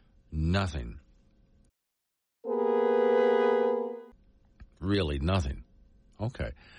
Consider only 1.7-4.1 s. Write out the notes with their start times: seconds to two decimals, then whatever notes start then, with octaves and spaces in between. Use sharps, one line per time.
2.47 A#3 B3 G4 G#4 A#4 B4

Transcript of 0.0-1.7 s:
nothing.